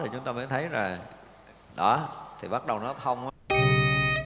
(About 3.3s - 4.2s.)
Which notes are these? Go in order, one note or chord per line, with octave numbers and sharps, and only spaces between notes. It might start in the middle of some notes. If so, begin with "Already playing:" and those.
B1 C#3 G4 D#5 C#7